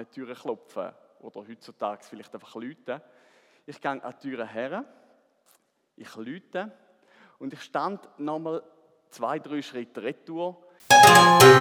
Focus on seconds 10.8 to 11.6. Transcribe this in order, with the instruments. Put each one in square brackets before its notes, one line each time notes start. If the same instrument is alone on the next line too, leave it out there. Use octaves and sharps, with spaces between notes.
[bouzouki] G#5
G#3
F3
G#5
C3 G5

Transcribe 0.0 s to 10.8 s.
eine Tür klopfe oder heutzutage vielleicht einfach lüte, ich gehe an die Tür her, ich lüte Und ich stand nochmal zwei, drei Schritte retour.